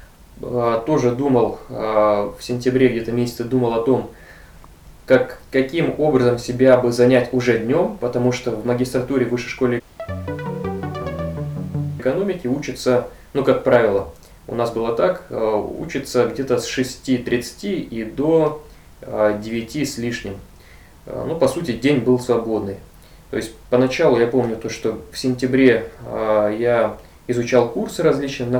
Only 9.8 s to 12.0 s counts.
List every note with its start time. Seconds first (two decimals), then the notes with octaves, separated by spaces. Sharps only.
10.00 E5
10.08 F#2 D5
10.28 D3 B4
10.39 B4
10.46 F#3 A#4
10.64 F#2 G4
10.83 D3 F#4
10.95 D5
11.01 E2
11.06 C#5
11.19 E2 D5
11.37 D3
11.56 F#2
11.75 D3